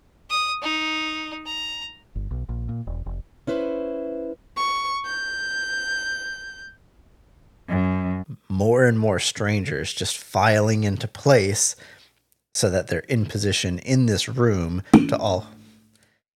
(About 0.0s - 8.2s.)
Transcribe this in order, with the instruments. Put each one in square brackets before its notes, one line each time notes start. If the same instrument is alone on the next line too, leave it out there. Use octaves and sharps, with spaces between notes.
[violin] D#6
D#4
A#5
[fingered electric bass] G1
B1
A#1
A#2
E1
F1
[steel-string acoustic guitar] C#4 E4 B4 C5
[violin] C#6
G6
[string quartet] F#2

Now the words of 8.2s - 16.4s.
more and more strangers just filing into place so that they're in position in this room to all